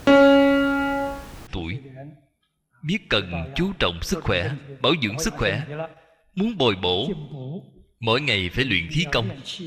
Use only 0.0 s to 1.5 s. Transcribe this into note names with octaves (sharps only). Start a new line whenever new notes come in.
C#4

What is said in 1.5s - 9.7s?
tuổi. Biết cần chú trọng sức khỏe, bảo dưỡng sức khỏe. Muốn bồi bổ, mỗi ngày phải luyện khí công,